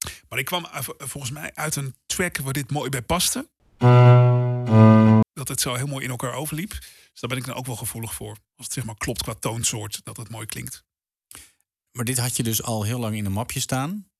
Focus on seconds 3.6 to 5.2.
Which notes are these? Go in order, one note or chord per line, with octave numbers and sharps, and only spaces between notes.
B2
A2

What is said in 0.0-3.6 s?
Maar ik kwam eh, volgens mij uit een track waar dit mooi bij paste.